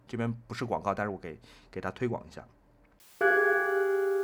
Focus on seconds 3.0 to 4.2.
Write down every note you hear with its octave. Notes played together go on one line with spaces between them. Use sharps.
G4 G#4 F5 F#6 G#6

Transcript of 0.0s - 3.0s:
这边不是广告，但是我给给他推广一下。